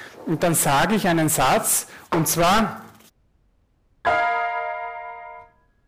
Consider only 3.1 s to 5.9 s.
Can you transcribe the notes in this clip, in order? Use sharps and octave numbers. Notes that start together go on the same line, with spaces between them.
A#4 D#5 F5 B5 G#6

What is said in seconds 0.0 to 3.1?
und dann sage ich einen Satz und zwar,